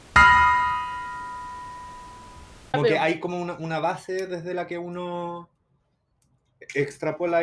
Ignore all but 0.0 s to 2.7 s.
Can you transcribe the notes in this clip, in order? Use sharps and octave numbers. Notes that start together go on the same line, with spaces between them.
B5 D#6 F6 A#6 C7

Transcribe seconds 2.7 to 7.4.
como que pero- hay como una, una base desde la que uno extrapola